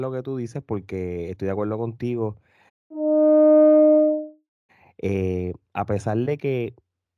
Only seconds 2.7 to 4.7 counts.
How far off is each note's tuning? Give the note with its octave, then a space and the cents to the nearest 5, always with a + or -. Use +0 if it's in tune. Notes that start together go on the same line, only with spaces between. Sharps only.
D#4 -30